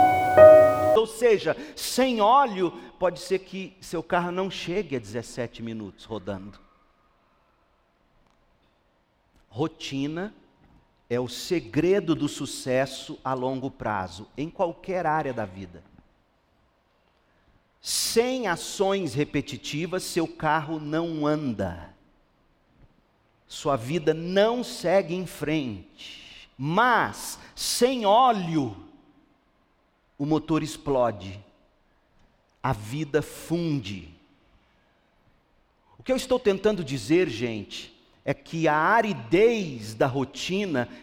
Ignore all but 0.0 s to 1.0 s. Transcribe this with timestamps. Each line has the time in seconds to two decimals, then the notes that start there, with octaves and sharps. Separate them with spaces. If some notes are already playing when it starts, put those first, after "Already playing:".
Already playing: F#5
0.37 D#5